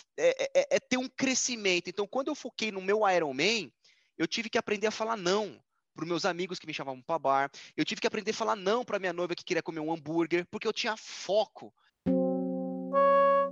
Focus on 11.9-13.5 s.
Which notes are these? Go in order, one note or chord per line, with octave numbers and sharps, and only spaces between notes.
F#3 C4
C#5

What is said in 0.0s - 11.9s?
é, é, é ter um crescimento. Então, quando eu foquei no meu Ironman, eu tive que aprender a falar não para meus amigos que me chamavam para bar. Eu tive que aprender a falar não para minha noiva que queria comer um hambúrguer, porque eu tinha foco.